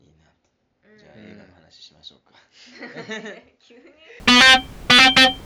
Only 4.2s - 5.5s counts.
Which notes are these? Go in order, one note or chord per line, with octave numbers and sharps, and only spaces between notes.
B3
C4
B3
C4
C4